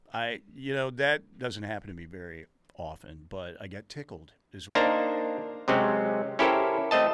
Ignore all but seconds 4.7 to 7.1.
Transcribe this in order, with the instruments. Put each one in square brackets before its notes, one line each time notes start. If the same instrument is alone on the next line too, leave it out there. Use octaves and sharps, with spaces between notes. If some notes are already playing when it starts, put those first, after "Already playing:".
[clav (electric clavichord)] A#3 D4 D#4 C5 A5 A#5
C3 F#3 G#3 C4 C#4
C#4 E4 G4 A4 A#4 C5
A3 C4 D#5 A5